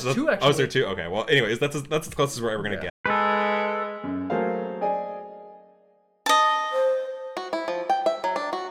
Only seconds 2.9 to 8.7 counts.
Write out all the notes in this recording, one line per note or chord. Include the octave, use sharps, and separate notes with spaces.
G#3 A4 B4
F#2
F#3 A3 A#3 G#4 C5 F5
G#4 D5 D#5 G#5
D#5 A5
C5
F#4
E4
F3
G5
E5
F#3
D4
F#4